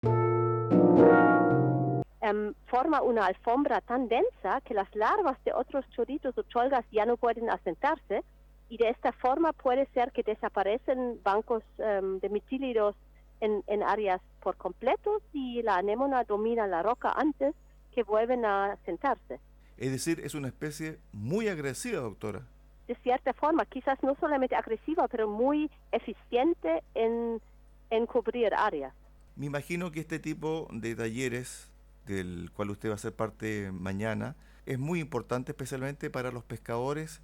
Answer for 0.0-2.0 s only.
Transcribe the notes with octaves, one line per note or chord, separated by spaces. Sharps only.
A#2 A4
F3 F#3 A#3 B3 D4 D#4
A#3 B3 C#4 D#4 F#4 A#4
C3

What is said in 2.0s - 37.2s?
Em, forma una alfombra tan densa que las larvas de otros choritos o cholgas ya no pueden asentarse y de esta forma puede ser que desaparecen bancos em, de mitílidos en, en, áreas por completo y la anémona domina la roca antes que vuelven a sentarse. Es decir, es una especie muy agresiva, doctora. De cierta forma, quizás no solamente agresiva, pero muy eficiente en, en cubrir áreas. Me imagino que este tipo de talleres del cual usted va a ser parte mañana, es muy importante especialmente para los pescadores,